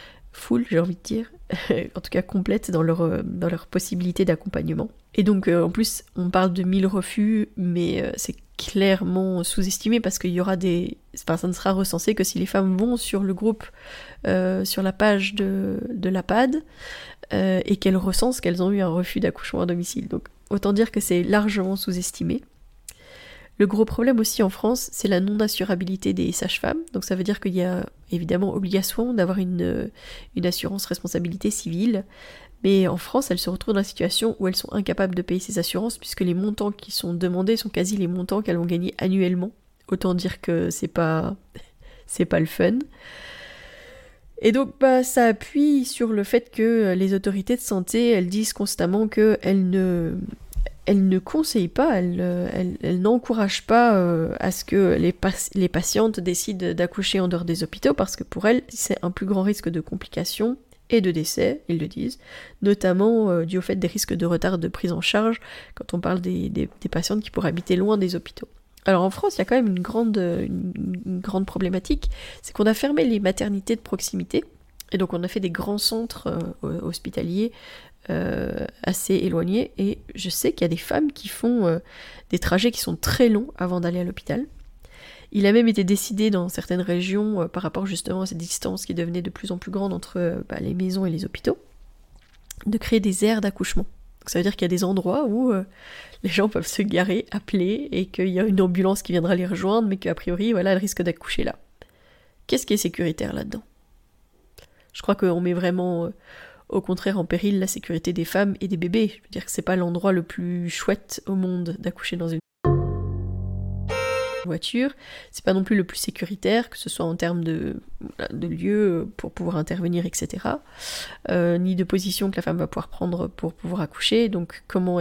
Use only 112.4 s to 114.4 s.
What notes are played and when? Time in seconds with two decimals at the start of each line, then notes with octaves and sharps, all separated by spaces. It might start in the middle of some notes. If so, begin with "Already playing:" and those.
112.65 F#1 C#3 F4
113.89 A#4 C5 E6